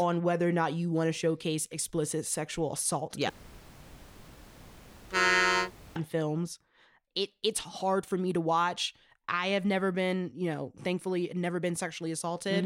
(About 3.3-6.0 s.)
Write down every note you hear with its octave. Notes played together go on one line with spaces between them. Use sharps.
F#3 F4 A#4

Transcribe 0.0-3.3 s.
on whether or not you want to showcase explicit sexual assault Yeah.